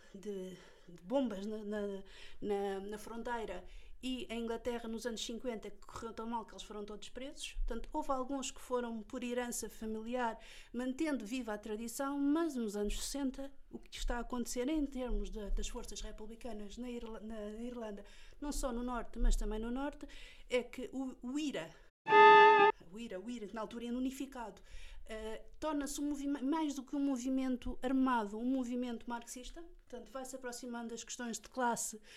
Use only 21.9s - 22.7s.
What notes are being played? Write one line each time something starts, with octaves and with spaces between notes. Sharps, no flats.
G#4 A5